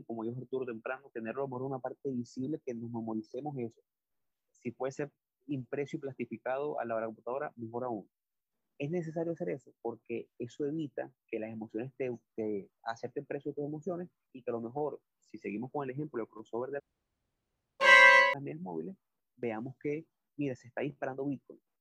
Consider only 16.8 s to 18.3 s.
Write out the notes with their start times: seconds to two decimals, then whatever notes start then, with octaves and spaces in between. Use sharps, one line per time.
17.81 C5 C#5 B5